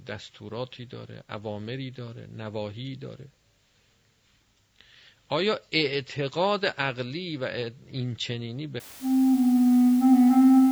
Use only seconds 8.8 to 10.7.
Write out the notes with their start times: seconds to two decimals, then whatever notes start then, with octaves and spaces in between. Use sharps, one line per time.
9.02 C4
9.34 B3
9.98 C4
10.14 B3
10.30 C4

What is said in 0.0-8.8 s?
دستوراتی داره اوامری داره نواهی داره. آیا اعتقاد عقلی و این چنینی به